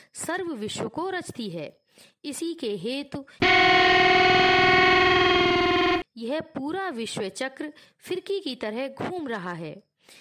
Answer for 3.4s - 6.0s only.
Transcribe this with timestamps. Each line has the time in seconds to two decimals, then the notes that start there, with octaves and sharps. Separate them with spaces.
3.43 F4 F#4